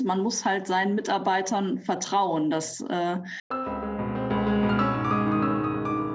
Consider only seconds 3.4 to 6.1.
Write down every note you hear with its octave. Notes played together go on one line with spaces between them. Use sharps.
C4 E6
C#2
G#3
B2
C4
C#2
G#3
B2
F6
C#4 E6
G#2
D6
G#3 D#6
D#3
D#6
C#4 E6
G#2
D#6
G#3
D6
D#3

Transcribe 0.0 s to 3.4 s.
Man muss halt seinen Mitarbeitern vertrauen, dass äh,